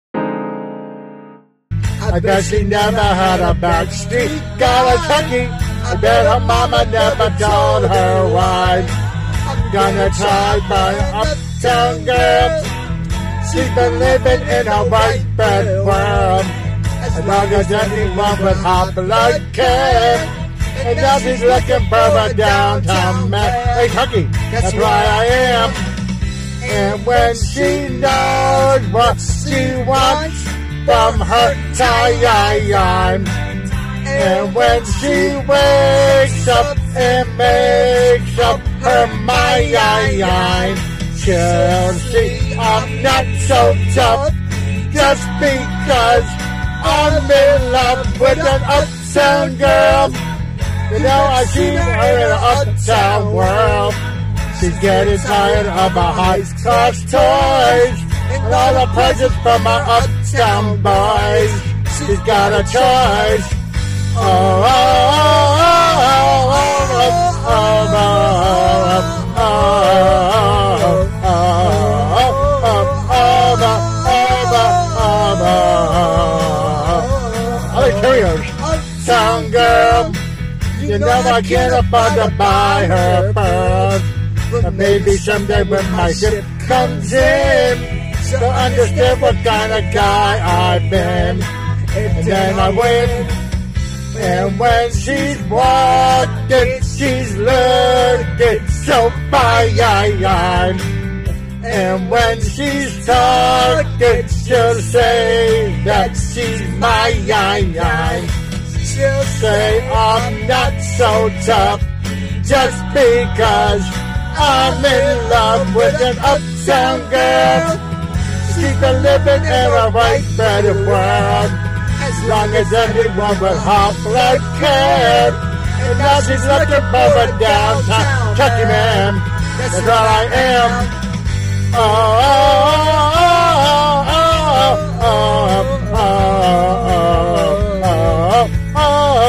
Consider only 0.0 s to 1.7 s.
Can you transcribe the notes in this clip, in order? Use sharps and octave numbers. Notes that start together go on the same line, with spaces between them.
D3 F3 G#3 C4 D#4